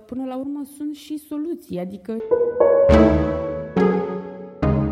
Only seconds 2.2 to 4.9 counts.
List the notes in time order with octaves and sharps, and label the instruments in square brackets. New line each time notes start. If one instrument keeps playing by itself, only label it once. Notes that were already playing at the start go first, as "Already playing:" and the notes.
Already playing: [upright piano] A4
B4
C#5
[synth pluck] D#2 D#3 A3 E4 [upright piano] A4
[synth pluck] F#3 C#4 G#4 [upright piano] A4
[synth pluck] D#2 C#3 G#3 D#4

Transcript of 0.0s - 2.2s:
până la urmă sunt și soluții, adică